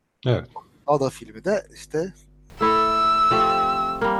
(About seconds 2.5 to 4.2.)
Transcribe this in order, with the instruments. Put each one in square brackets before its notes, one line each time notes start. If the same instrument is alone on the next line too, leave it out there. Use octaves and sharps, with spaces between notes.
[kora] A3 E4 A4 [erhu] E6
[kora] F3 A3 C4 G4
G3 A#3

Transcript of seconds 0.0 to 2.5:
Evet. Ada filmi de işte